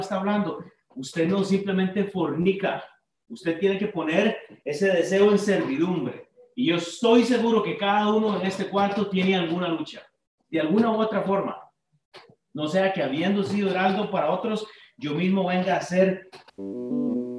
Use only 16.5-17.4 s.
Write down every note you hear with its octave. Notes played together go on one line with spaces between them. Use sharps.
G2
B2
D3 B3
A2
B2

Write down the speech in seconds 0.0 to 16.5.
está hablando, usted no simplemente fornica, Usted tiene que poner ese deseo en servidumbre. Y yo estoy seguro que cada uno en este cuarto tiene alguna lucha, de alguna u otra forma. No sea que habiendo sido heraldo para otros, yo mismo venga a ser